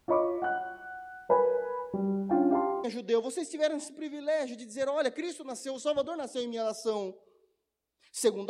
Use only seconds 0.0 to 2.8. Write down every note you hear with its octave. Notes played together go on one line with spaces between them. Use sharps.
F4 C#5 D#5 B5 C#6 D6
F#5 F#6
A#4 B4 G#5 B5
G3
C#4 D4 F4 G5
G4 F5 A5 C6